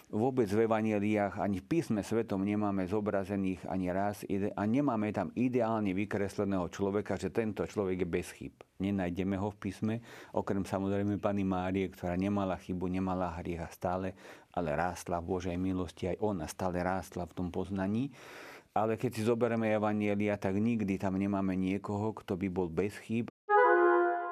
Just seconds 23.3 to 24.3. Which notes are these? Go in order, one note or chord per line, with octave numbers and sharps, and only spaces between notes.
G#4
B4
F4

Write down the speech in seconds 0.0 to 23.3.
vôbec v evaneliách ani v písme svetom nemáme zobrazených ani raz a nemáme tam ideálne vykresleného človeka, že tento človek je bez chyb. Nenájdeme ho v písme, okrem samozrejme pani Márie, ktorá nemala chybu, nemala hriech stále, ale rástla v Božej milosti, aj ona stále rástla v tom poznaní. Ale keď si zoberieme Evanielia, tak nikdy tam nemáme niekoho, kto by bol bez chýb